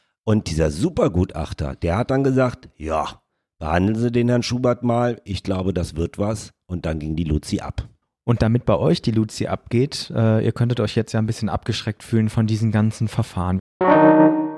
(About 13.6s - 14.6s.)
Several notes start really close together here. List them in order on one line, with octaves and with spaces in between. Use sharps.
F#3 F#4 D4 D#4 D#3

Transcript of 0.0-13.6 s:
Und dieser Supergutachter, der hat dann gesagt, ja, behandeln Sie den Herrn Schubert mal, ich glaube, das wird was. Und dann ging die Luzi ab. Und damit bei euch die Luzi abgeht, äh, ihr könntet euch jetzt ja ein bisschen abgeschreckt fühlen von diesen ganzen Verfahren.